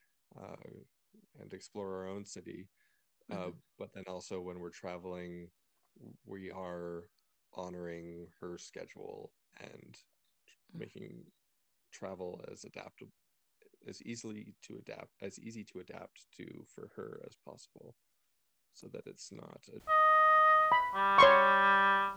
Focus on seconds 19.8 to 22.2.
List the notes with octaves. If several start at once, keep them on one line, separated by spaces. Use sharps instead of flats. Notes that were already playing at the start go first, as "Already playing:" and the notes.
D#5
B5
G3
C#5 C6 C#6